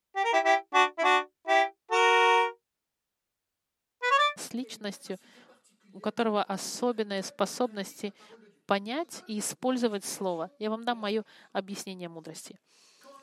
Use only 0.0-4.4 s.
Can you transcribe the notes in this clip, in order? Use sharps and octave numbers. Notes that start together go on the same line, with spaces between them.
G4
A#4
E4 G4
E4 G4
D4 F#4
E4
D4 F#4
E4 G4
F#4 A#4
B4
C#5
D5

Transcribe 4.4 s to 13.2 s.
с личностью, у которого особенные способности понять и использовать слово. Я вам дам мое объяснение мудрости.